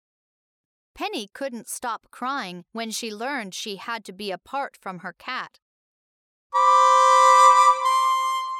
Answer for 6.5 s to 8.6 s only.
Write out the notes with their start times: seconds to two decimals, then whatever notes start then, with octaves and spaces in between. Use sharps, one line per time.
6.55 C5 B5 D6
7.85 C6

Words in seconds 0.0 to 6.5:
Penny couldn't stop crying when she learned she had to be apart from her cat.